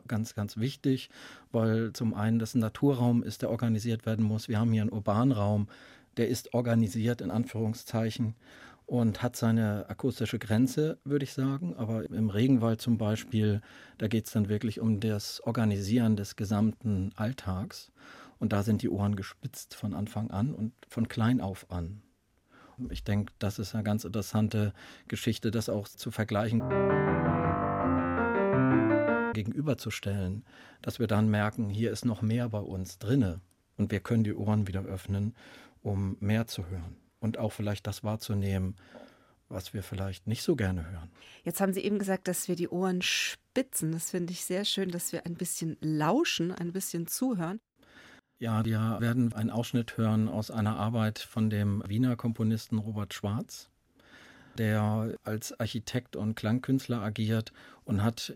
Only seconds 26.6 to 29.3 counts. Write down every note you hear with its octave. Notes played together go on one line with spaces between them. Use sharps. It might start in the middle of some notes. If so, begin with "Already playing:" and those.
Already playing: F1
G3
D3
E2
G1
G1
D3
F2
F2
A#3
G3
C3
A2
D4
A#3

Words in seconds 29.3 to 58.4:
gegenüberzustellen, dass wir dann merken, hier ist noch mehr bei uns drinne und wir können die Ohren wieder öffnen, um mehr zu hören und auch vielleicht das wahrzunehmen, was wir vielleicht nicht so gerne hören. Jetzt haben Sie eben gesagt, dass wir die Ohren spitzen. Das finde ich sehr schön, dass wir ein bisschen lauschen, ein bisschen zuhören. Ja, wir werden einen Ausschnitt hören aus einer Arbeit von dem Wiener Komponisten Robert Schwarz, der als Architekt und Klangkünstler agiert und hat